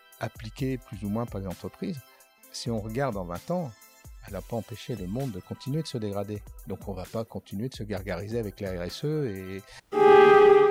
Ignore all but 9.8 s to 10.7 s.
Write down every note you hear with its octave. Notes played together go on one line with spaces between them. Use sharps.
G4 G#4